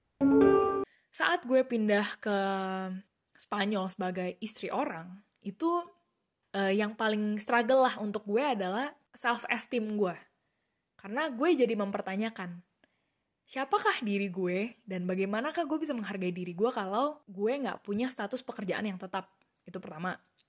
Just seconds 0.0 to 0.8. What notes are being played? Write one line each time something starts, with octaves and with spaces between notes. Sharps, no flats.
C#4
A4
G4